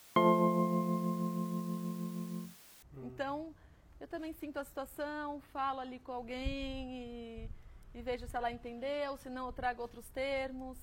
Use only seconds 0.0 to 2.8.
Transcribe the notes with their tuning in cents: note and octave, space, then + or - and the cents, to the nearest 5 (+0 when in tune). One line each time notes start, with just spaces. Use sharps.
F3 +0 A3 +0 C6 +20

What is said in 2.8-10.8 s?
Hum. Então, eu também sinto a situação, falo ali com alguém e, e vejo se ela entendeu, se não eu trago outros termos,